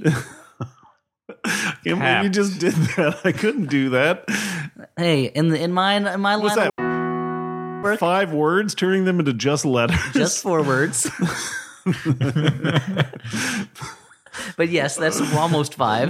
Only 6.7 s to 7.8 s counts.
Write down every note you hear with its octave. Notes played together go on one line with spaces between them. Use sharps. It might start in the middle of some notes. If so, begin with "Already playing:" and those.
E3 B3 F#4